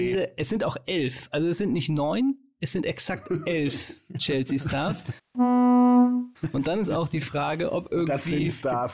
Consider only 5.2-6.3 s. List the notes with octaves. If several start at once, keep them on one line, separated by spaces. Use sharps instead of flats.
B3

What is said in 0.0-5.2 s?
diese, es sind auch elf, also es sind nicht neun, es sind exakt elf Chelsea-Stars.